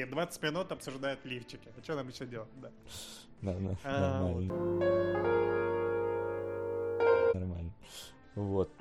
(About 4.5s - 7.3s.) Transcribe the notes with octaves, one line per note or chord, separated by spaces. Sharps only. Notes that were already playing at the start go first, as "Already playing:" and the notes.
Already playing: G1 G2 F3 G#3 C5
C#5
G#4
A#4
A#4
C5
A#4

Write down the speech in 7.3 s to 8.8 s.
нормально. Вот.